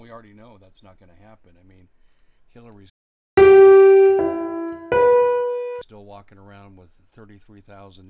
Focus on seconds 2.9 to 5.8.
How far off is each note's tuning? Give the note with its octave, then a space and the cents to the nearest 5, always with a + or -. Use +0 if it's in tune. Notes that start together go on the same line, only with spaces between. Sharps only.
G4 -15
E4 +20
B4 -20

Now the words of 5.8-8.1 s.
still walking around with 33,000